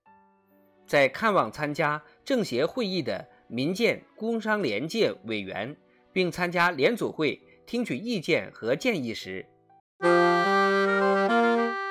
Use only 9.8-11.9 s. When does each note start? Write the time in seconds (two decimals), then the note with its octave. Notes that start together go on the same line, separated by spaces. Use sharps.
10.02 F3 G4
10.44 G3
10.87 A#4
11.01 C5
11.15 G4
11.28 A#3 F4
11.42 F4
11.57 G4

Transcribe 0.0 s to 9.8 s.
在看望参加政协会议的民建、工商联界委员。并参加联组会听取意见和建议时，